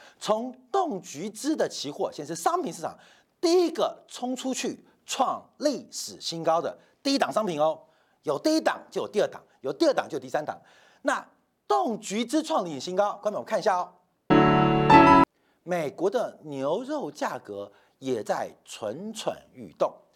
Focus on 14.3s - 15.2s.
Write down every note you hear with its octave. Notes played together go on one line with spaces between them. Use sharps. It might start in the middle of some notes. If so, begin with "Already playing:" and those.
Already playing: D3 F#3 A3 E4
F#3 C#4 E4 A5
B5